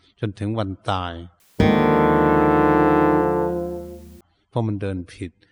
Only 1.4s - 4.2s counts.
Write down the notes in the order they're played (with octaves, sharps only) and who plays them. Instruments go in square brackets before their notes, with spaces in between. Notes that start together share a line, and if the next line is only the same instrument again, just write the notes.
[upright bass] D#2 G#3 [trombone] D3 [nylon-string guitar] D#3 [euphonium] F3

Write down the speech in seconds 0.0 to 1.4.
จนถึงวันตาย